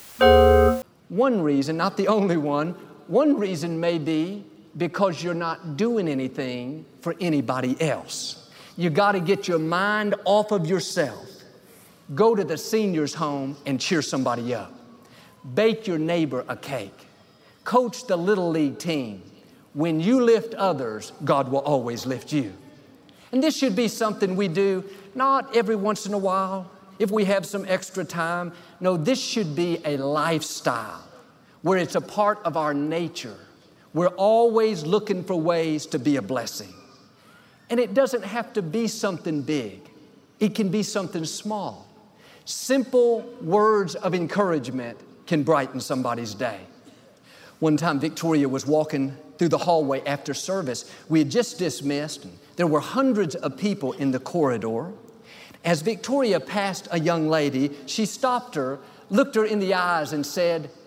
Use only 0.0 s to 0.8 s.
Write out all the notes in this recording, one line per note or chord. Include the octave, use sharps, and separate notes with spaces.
D#2 G#4 A4 C5 F#5